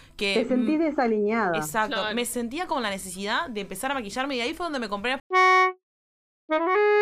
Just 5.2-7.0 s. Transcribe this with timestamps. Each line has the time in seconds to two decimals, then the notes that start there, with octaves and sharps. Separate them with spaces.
5.33 F#4
6.51 D#4
6.59 E4
6.67 F#4
6.75 G#4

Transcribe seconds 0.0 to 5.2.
que... Te sentís mm, desaliñada. Exacto. Me sentía con la necesidad de empezar a maquillarme y ahí fue donde me compré